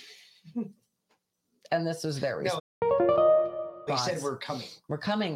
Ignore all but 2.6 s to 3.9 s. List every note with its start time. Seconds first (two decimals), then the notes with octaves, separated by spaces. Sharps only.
2.82 A#4
2.91 C#5
3.00 F4
3.09 D5
3.18 D#5